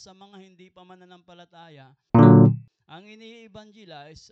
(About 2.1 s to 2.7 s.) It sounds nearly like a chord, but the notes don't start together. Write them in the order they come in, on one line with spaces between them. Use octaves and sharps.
A#2 D3 F#3